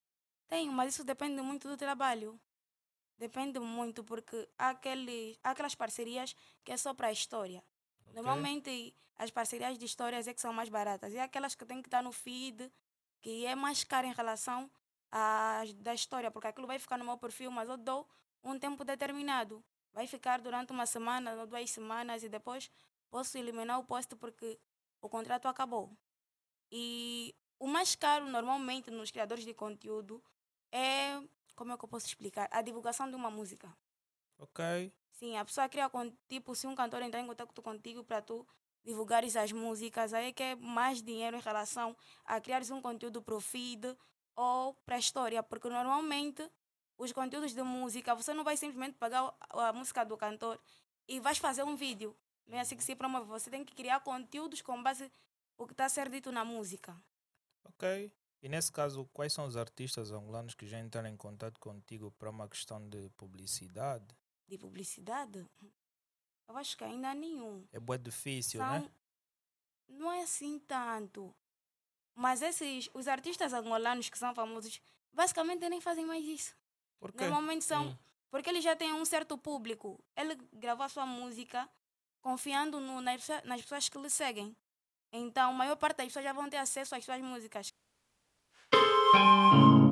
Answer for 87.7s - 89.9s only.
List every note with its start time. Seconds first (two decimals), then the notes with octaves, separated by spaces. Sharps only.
88.73 G#4 A4 C5 C6
89.13 G3 G5 G#5
89.52 C#2 A2 C#3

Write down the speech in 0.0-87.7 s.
Tenho, mas isso depende muito do trabalho. Depende muito, porque há, aquele, há aquelas parcerias que é só para a história. Ok. Normalmente as parcerias de histórias é que são mais baratas. E há aquelas que tem que estar no feed, que é mais cara em relação às da história, porque aquilo vai ficar no meu perfil, mas eu dou um tempo determinado. Vai ficar durante uma semana ou duas semanas e depois posso eliminar o post porque o contrato acabou. E o mais caro normalmente nos criadores de conteúdo é, como é que eu posso explicar? A divulgação de uma música. Ok. Sim, a pessoa cria, tipo, se um cantor entrar em contato contigo para tu divulgares as músicas, aí é que é mais dinheiro em relação a criares um conteúdo para o feed ou para a história, porque normalmente os conteúdos de música, você não vai simplesmente pegar a música do cantor e vais fazer um vídeo. Não é assim que se promove. Você tem que criar conteúdos com base o que está a ser dito na música. Ok. E nesse caso, quais são os artistas angolanos que já entraram em contato contigo para uma questão de publicidade? De publicidade, eu acho que ainda nenhum. É bué difícil, são, né? não é assim tanto. Mas esses, os artistas angolanos que são famosos, basicamente nem fazem mais isso. Por quê? Normalmente são, Hum. porque ele já tem um certo público. Ele gravou a sua música confiando no, nas, nas pessoas que lhe seguem. Então, a maior parte das pessoas já vão ter acesso às suas músicas.